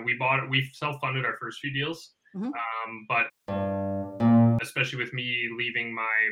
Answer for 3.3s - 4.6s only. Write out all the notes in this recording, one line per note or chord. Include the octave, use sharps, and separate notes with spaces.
G2
A#2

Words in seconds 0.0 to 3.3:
we bought we self-funded our first few deals. Mhm. Um, but